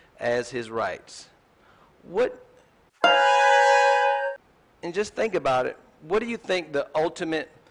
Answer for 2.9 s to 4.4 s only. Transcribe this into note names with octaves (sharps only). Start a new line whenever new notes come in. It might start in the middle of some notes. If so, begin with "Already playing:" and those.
B4 C#5 F5 G#5 A#5 G6